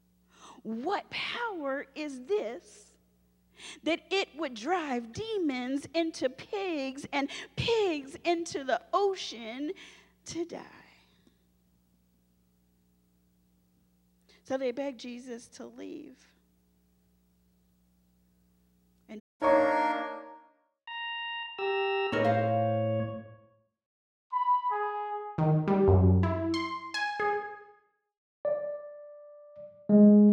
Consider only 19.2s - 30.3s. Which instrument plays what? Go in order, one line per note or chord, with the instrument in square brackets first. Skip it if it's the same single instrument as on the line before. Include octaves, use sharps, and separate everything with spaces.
[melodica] A#3 D4 A#4 [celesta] D#4 [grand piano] C#5 D#5 C#6
[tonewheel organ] A#5
G4 A#5 E6
[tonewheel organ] A2 C#5 [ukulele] D#4 A#4 B4
[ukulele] C5 F5
[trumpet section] B5
G#4
[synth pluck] D#3
G3
F#2
E4
C6
G#5
G#4
[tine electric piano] D5
G#3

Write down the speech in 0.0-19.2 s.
What power is this that it would drive demons into pigs and pigs into the ocean to die? So they beg Jesus to leave. And